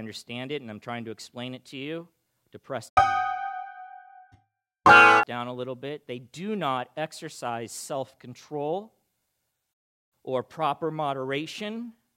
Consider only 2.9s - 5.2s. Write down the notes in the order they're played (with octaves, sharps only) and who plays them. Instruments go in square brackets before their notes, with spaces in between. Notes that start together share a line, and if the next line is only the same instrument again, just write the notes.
[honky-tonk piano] F#5 G5 D#6
[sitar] A2 B3 [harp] F#5 G#5 F6 [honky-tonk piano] C6 D6 G6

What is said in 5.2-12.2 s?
down a little bit, they do not exercise self control or proper moderation